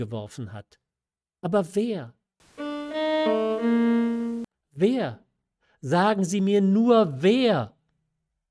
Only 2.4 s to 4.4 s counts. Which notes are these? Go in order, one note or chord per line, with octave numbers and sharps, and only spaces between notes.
D4
D#4
A3
A#3